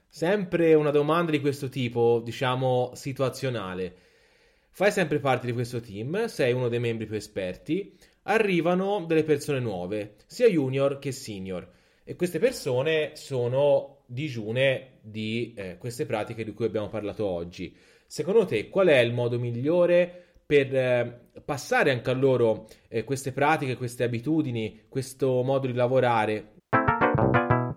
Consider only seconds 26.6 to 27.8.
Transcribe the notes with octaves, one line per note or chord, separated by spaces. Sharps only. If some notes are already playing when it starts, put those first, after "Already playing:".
A3 C4 E4
A#3 A4 A#4
A#3 D4 F#4 B4 C5
C2 A2
B3 F4 D5 G#5
B2 E4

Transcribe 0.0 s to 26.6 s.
Sempre una domanda di questo tipo, diciamo situazionale. Fai sempre parte di questo team, sei uno dei membri più esperti, arrivano delle persone nuove, sia junior che senior, e queste persone sono digiune di eh, queste pratiche di cui abbiamo parlato oggi. Secondo te qual è il modo migliore per eh, passare anche a loro eh, queste pratiche, queste abitudini, questo modo di lavorare?